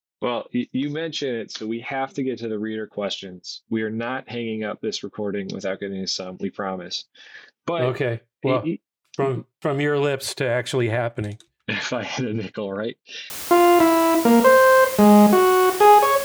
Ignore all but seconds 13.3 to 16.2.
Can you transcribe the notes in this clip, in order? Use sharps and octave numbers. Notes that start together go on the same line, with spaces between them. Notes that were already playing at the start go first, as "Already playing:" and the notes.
F4
E4
A#3
C5
G#3
F#4
G#4
C#5